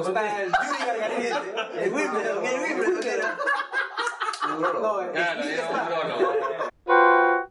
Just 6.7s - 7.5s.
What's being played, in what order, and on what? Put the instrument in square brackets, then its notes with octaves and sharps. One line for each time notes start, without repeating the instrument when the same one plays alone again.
[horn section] F4 F#4 B4 C5 G5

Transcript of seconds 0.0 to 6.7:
El Yuri. El Wimbledon, el Wimbledon era. No, el- Claro, era un urologo.